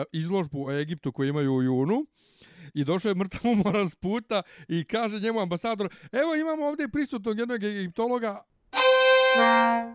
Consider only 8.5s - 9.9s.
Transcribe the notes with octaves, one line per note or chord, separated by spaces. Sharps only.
C5 G5
A#3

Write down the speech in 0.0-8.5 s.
izložbu o Egiptu koju imaju u junu. I došao je mrtav umoran s puta i kaže njemu ambasador, evo imamo ovdje prisutnog jednog egiptologa,